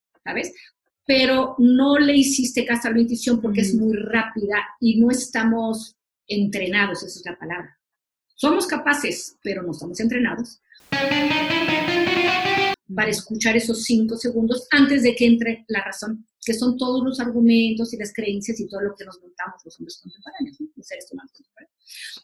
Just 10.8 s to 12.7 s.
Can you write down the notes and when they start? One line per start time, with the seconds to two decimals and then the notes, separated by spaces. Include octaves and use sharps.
10.93 C#4
11.12 D4
11.31 D#4
11.51 E4
11.69 D#4
11.88 F4
12.07 F#4
12.17 F4
12.27 F#4
12.45 G4
12.58 G4